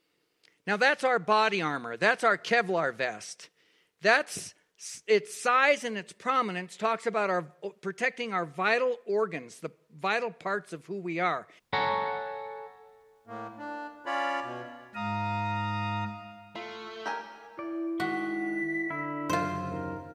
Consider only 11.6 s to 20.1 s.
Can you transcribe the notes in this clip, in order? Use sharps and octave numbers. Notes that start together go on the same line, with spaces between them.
A4 C#5 F#5 G#5 A#5
A2 A#3
D4
C#4 F4 C#5 D5 B5
B2
G#2 F5 A#5 D#6
A3 F4
G4 A#4 G#5
E4 D5
D#3 G#3 F#4 B6
D3 E4
F#2 C#3 F4 C5
D#2 A#4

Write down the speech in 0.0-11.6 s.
Now, that's our body armor. That's our Kevlar vest. That's its size and its prominence talks about our protecting our vital organs, the vital parts of who we are.